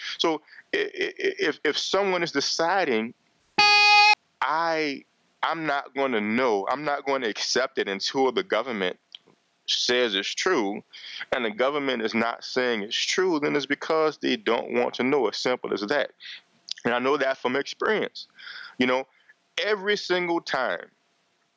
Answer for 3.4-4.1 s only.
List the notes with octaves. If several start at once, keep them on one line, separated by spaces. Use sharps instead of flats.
G#4